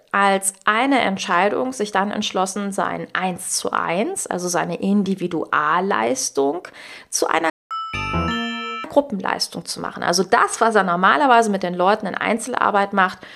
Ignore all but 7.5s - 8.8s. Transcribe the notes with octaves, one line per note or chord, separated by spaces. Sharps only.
E6
G1 A5 D#6 D7 E7 F7
E2 E3 F3
A#3 A6 G7